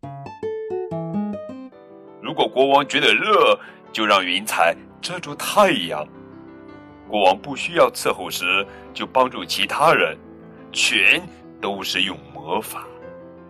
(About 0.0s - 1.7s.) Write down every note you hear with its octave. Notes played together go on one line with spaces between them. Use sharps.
C#3
A5
A4
F#4
E3
G#3
D#5
C4